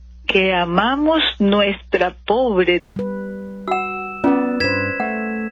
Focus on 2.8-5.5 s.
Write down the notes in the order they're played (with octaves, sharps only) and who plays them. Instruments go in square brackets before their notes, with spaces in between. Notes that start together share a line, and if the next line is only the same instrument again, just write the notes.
[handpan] G3 B4
[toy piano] F#4 F#5 [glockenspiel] E6 E7
[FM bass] B3 [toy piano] C#4 F4 [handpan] B4 D5
[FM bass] G2 [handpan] B4 C5 [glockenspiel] G#6 B6 E7
[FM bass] A3 [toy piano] F#5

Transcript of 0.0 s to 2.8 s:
que amamos nuestra pobre